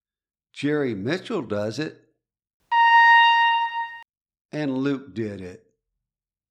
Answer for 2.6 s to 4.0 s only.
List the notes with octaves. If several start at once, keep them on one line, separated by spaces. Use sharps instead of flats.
A#5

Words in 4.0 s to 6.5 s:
and Luke did it.